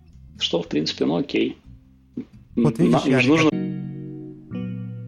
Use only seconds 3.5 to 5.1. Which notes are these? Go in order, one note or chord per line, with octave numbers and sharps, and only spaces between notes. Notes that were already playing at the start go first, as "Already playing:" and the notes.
C#3 F#3 A#3 D#4 F#4
A#2 F#3 B3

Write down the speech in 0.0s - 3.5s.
Что, в принципе, ну окей. Вот видишь, На, нужно хотел...